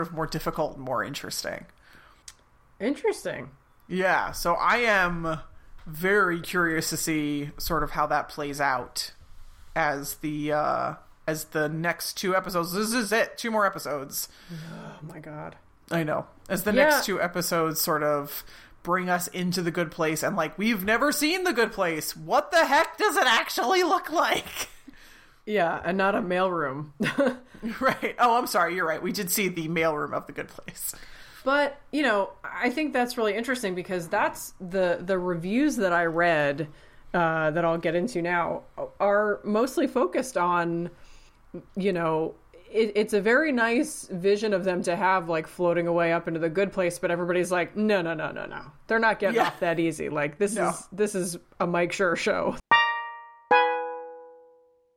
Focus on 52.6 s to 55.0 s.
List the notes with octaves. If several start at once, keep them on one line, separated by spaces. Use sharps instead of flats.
A#5 D6
B4 G#5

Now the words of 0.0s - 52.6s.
of more difficult and more interesting. Interesting. Yeah, so I am very curious to see sort of how that plays out as the uh as the next two episodes. This is it, two more episodes. Oh my god. I know. As the Yeah. next two episodes sort of bring us into the good place and like we've never seen the good place. What the heck does it actually look like? Yeah, and not a mailroom. right. Oh, I'm sorry. You're right. We did see the mailroom of the good place. But you know, I think that's really interesting because that's the the reviews that I read uh, that I'll get into now are mostly focused on, you know, it, it's a very nice vision of them to have like floating away up into the good place, but everybody's like, no, no, no, no, no, they're not getting Yeah. off that easy. Like this No. is this is a Mike Schur show.